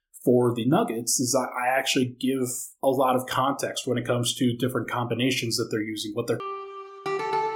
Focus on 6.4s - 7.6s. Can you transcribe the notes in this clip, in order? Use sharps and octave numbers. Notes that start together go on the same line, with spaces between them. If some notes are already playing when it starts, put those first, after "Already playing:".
Already playing: G4
G4
A4
A4